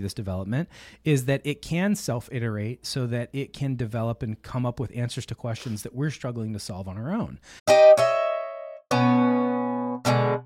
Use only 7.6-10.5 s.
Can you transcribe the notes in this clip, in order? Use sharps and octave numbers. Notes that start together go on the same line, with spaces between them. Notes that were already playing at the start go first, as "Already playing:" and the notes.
D#4 G4 D#5
C#5 D#5 E5
B2 B3 C#4
B2 D3 F3 G#3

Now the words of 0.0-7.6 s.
this development, is that it can self iterate so that it can develop and come up with answers to questions that we're struggling to solve on our own.